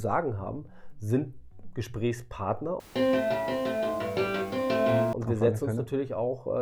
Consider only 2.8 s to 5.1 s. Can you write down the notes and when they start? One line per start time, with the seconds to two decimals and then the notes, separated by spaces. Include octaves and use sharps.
2.95 C4
3.13 A3
3.30 C#3
3.48 C4
3.65 A3
3.83 G#2
4.00 G2
4.17 G3
4.34 G2
4.52 C4
4.70 A3
4.86 A#2